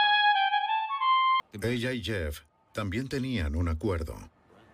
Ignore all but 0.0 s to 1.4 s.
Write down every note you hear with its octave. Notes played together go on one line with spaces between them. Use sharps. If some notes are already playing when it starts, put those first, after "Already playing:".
Already playing: G#5
G5
G#5
G#5
A5
C#6
C6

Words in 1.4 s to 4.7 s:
Ella y Jeff también tenían un acuerdo.